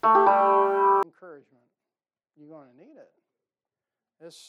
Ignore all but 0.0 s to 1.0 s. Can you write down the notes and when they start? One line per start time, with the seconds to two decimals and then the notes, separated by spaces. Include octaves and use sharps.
0.03 A3
0.15 G4
0.26 G3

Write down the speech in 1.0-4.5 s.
encouragement. You're going to need it. This,